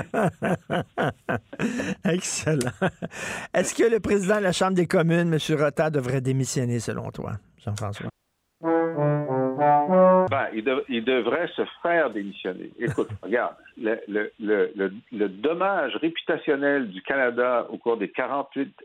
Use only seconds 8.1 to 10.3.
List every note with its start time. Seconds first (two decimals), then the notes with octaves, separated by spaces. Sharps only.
8.64 E3
8.95 D3
9.27 C3
9.57 D3
9.89 F#3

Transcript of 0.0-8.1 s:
Excellent. Est-ce que le président de la Chambre des communes, M. Rota, devrait démissionner selon toi, Jean-François?